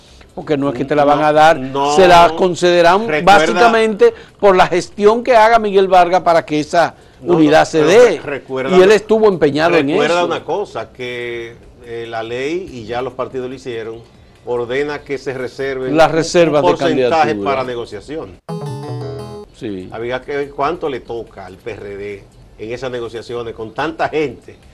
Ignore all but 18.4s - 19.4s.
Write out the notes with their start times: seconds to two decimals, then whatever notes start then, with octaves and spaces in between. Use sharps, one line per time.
18.49 E3 G#3
18.61 D3
18.66 B2 D4
18.76 C#3
18.83 D3
18.88 B2
19.01 E2
19.19 G#3